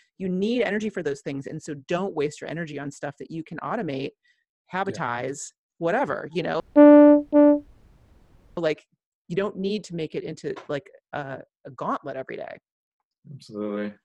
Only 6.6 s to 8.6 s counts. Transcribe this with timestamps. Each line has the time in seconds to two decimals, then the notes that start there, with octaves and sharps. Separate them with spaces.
6.77 D4
7.33 D4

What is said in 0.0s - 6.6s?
you need energy for those things and so don't waste your energy on stuff that you can automate habitize whatever you know?